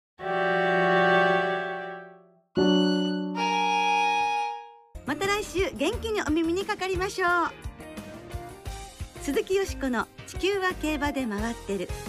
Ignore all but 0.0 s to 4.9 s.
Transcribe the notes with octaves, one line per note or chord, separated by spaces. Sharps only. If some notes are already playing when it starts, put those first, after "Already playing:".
F3 F#4 G4 C#5 D5 E5
F#3 D4 F#6
A#4 G#5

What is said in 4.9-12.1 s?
また来週元気にお耳にかかりましょう。鈴木よしこの地球は競馬で回ってる。